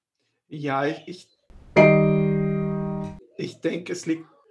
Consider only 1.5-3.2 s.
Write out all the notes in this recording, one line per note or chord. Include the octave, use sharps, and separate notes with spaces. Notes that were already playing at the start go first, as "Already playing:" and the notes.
D#3 G3 D#5 C7 D7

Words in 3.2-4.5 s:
ich, denke, es liegt